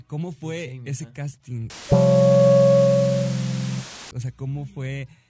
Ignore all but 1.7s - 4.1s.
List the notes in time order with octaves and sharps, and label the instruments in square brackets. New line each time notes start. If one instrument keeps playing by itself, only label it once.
[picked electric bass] C3 F3 G3 [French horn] C#5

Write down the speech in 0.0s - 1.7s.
¿Cómo fue Jaime, ese casting?